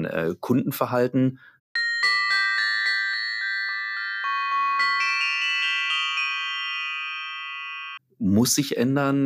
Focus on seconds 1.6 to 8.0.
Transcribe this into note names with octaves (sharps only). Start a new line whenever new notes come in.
F6 A#6
D6 B6
G6 B6
D6 A6
D6 B6
G6 A#6
G6
D6
F6
C#6
C#6
F6 B6
D7 E7
F6
D#7 F7
C#6
E7 F#7
G6 F7 G7
D#6 F7 G7
D#7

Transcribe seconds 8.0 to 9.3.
muss sich ändern.